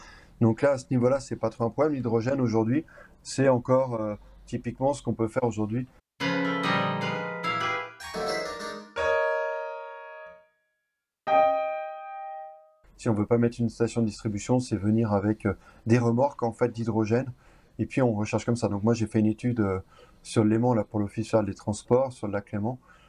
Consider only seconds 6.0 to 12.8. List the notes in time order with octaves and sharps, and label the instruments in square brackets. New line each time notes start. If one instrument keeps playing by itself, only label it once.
[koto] C#3 F3 B4 F5
A3
A#2 D3 F3 G3 D#4 D#5
G#3 B4 F5
A#2 E4 F5
G4 G#4 B4
[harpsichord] G5 G#5 A#5 C#6
D#2 D3 F#3 A3 D#4
C#4 D#4 E4 G#4 B4 C5
D4 A#4
G#3 D4 D#4 A#4
[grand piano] A#4 C#5 D#5
D#5 G5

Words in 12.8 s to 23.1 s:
Si on veut pas mettre une station de distribution, c'est venir avec des remorques en fait d'hydrogène. Et puis on recherche comme ça. Donc moi, j'ai fait une étude sur Léman là pour l'office des transports, sur le lac Léman